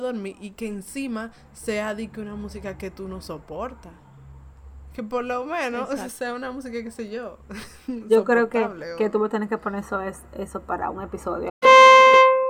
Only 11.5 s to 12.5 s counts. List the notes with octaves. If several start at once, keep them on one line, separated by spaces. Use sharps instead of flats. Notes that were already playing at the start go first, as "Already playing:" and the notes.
C5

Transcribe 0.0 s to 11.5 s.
dormir y que encima sea de que una música que tú no soportas. Que por lo menos sea una música, qué sé yo. Yo creo que, o- que tú tener que poner eso, es, eso para un episodio,